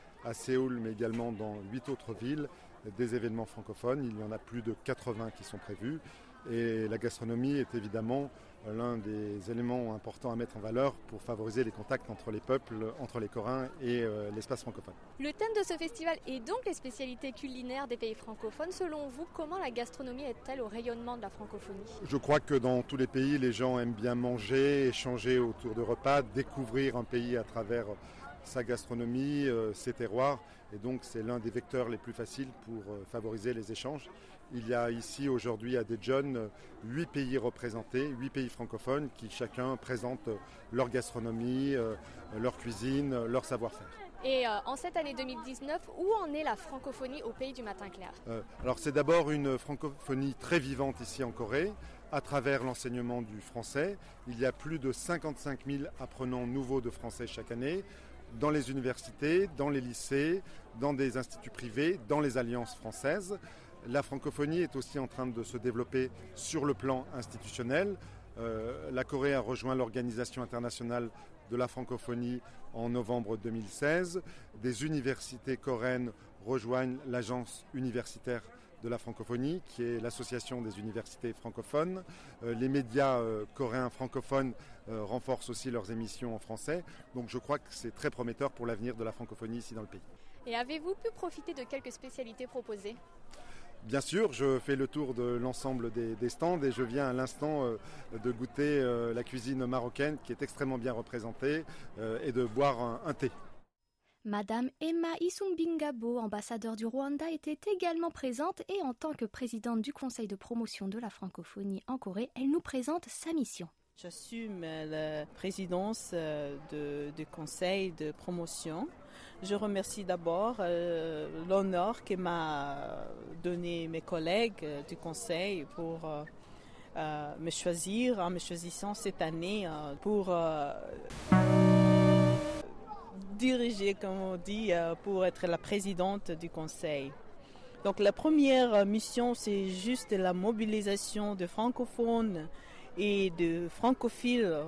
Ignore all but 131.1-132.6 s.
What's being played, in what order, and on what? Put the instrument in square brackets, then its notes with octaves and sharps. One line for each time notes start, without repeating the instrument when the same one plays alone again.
[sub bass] B2 [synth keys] F#3 [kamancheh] D#4 D5